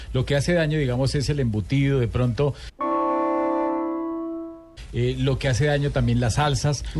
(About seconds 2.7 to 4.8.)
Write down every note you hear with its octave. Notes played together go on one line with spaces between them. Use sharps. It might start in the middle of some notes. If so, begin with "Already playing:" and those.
C4 D4 E4 C#6